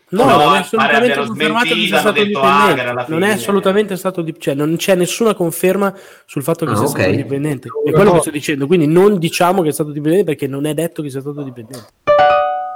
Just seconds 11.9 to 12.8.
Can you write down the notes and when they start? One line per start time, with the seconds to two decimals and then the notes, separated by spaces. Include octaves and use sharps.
12.07 D5
12.18 F#5
12.30 D#6